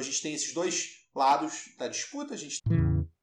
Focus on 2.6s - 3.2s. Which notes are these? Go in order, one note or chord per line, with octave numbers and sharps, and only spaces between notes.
E2 A2 C#3 E3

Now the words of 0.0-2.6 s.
a gente tem esses dois lados da disputa. A gente